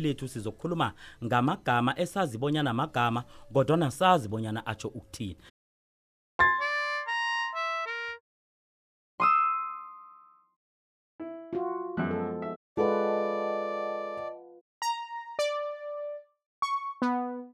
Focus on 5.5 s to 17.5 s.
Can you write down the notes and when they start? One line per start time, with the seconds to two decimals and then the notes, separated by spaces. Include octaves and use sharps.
6.39 C6 G#6 A6
6.61 D5
7.08 A#5
7.55 E5
7.86 A#4
9.20 C6 D#6 E6
11.20 E4
11.53 F4 F#4
11.97 F#2 F3 G#3 B3 E5 F#6
12.11 A4
12.42 E5
12.77 G#3 F4 A4 B4 D5 D#5 F#5 A5
14.82 A#5
15.39 D5
16.62 C#6
17.02 B3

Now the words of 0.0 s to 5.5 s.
lethu sizokukhuluma ngamagama esazi bonyana magama kodwana sazi bonyana atsho ukuthini.